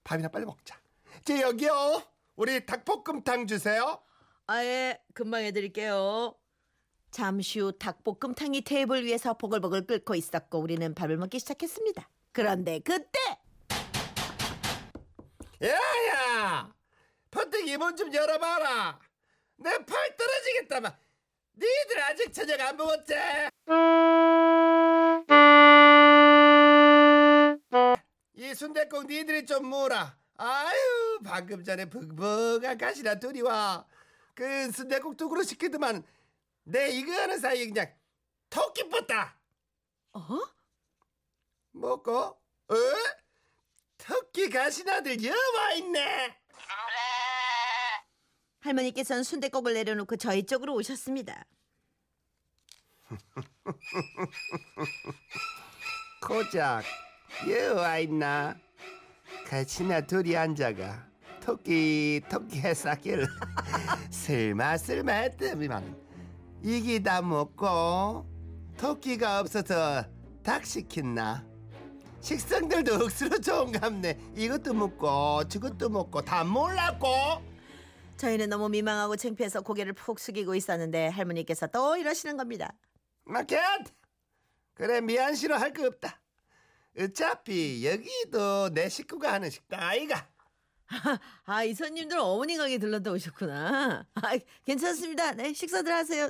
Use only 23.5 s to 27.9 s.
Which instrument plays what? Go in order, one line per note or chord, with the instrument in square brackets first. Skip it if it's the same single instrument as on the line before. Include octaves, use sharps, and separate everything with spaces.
[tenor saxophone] E4
D4
B3